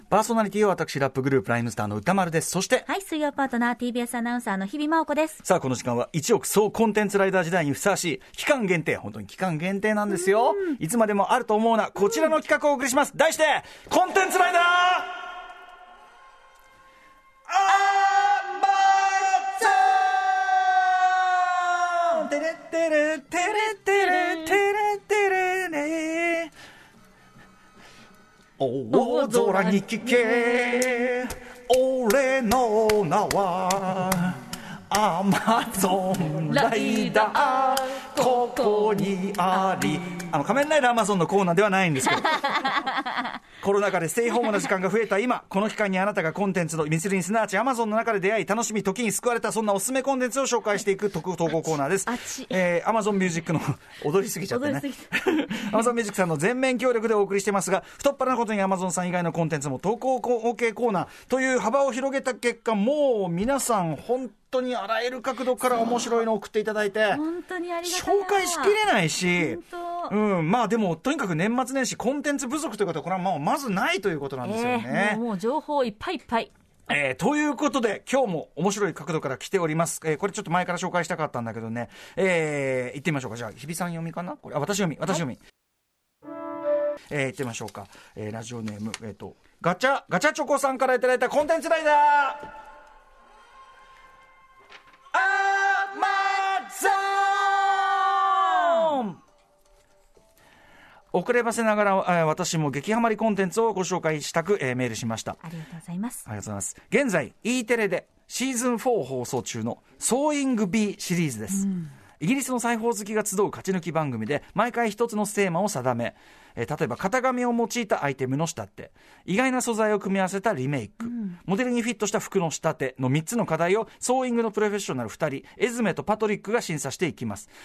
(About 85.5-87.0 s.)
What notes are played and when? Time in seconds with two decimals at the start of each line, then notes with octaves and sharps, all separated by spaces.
86.24 D4 E4
86.64 D5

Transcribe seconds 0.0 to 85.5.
パーソナリティは私、ラップグループライムスターの歌丸です。そして、はい、水曜パートナー TBS アナウンサーの日々真央子です。さあ、この時間は1億総コンテンツライダー時代にふさわしい、期間限定、本当に期間限定なんですよ。いつまでもあると思うな、こちらの企画をお送りします。題して、コンテンツライダーアテレテレテレテレレ大空に聞け。俺の名はアマゾンライダー。ここにありあの仮面ライダーアマゾンのコーナーではないんですけどコロナ禍でステイホームの時間が増えた今、この期間にあなたがコンテンツのミスリンすなわちアマゾンの中で出会い、楽しみ、時に救われた、そんなおすすめコンテンツを紹介していく特投稿コーナーです。えー、アマゾンミュージックの踊りすぎちゃってね。アマゾンミュージックさんの全面協力でお送りしてますが、太っ腹なことにアマゾンさん以外のコンテンツも投稿 OK コーナーという幅を広げた結果、もう皆さん本当にあらゆる角度から面白いのを送っていただいて、本当にありがたいな。紹介しきれないしうん、まあでも、とにかく年末年始コンテンツ不足ということは、これはもうまずないということなんですよえねー。もうもう情報いっぱいいっぱい。えーということで、今日も面白い角度から来ております。えーこれちょっと前から紹介したかったんだけどね。えー行ってみましょうか。じゃあ、日比さん読みかな？これ、あ、私読み、私読み。